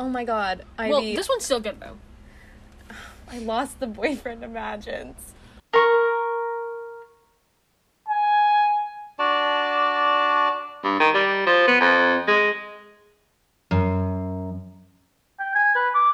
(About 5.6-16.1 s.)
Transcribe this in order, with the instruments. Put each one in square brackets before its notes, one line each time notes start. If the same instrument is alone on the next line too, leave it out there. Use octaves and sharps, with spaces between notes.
[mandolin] A#4 C#6
[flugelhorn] G#5
[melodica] D4 F#4 D5 A5
[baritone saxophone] G2
D#3
G3
F3
B3
F2
G#3
[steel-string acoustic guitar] F#2
[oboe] G5
G#5
B4
D6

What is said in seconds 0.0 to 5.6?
Oh my god, Ivy. well, this one's still good though. I lost the boyfriend imagines.